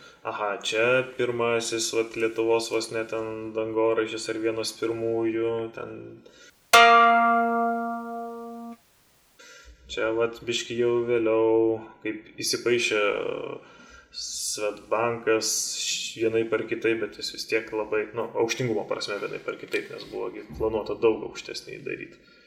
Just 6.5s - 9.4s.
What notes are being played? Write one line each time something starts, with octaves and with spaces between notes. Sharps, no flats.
A#3 F5 D#6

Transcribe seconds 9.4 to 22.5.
čia vat biški jau vėliau, kaip įsipaišė Svetbankas vienai par kitaip, bet jis vis tiek labai, na, nu, aukštingumo prasme vienai par kitaip, nes buvo planuota daug aukštesnį daryti.